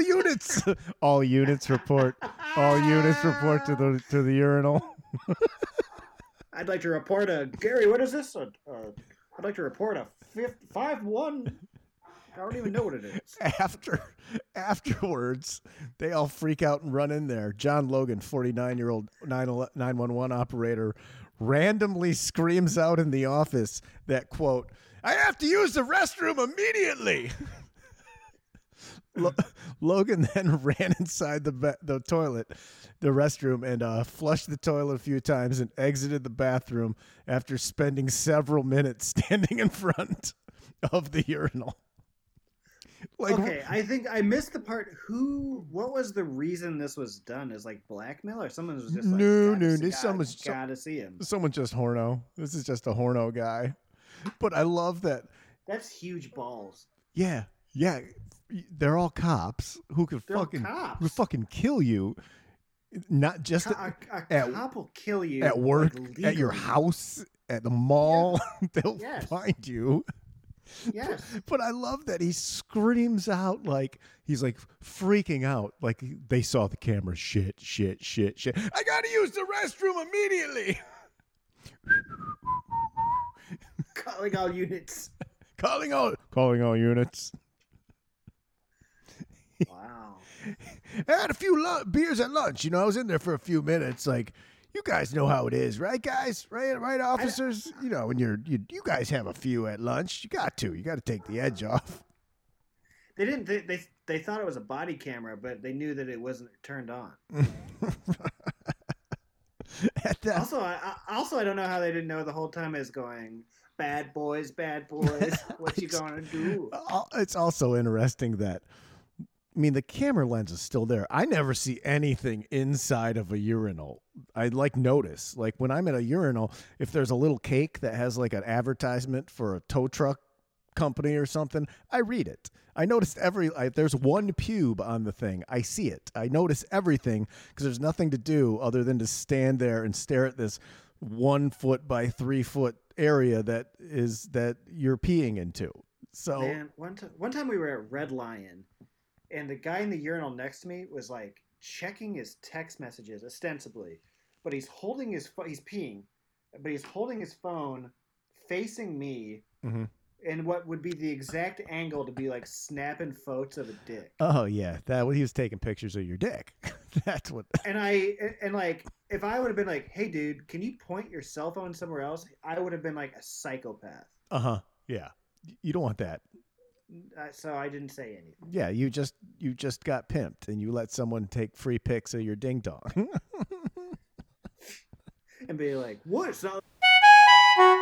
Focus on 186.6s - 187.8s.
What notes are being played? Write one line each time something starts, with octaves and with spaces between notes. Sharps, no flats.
F#5
G#5
B5
F#4